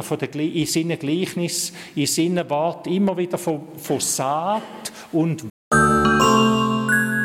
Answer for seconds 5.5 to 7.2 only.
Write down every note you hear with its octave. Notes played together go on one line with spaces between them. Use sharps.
D2 D#6 E6 G6
A3
C3 A3 C6 C#6 F7
F#6 G#6